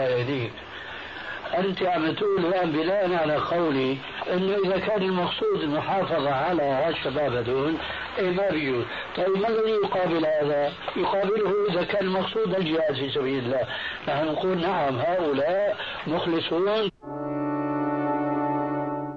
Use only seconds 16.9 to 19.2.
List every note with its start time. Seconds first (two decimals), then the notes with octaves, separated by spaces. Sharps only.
17.02 C#3 D4 D#4 F#4 A4